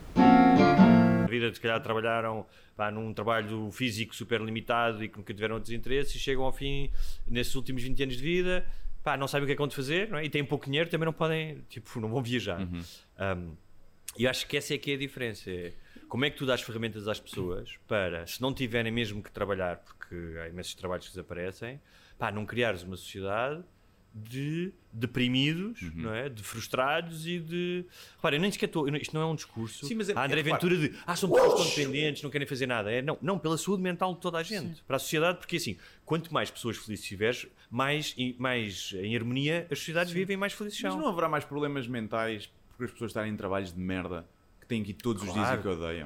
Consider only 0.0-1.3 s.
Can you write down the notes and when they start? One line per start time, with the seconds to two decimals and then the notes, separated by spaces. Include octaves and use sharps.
0.16 F3 A#3 C4 C#4 F#4
0.56 D3 C#4 F4 D5
0.77 A2 F3 A#3 C#5 E5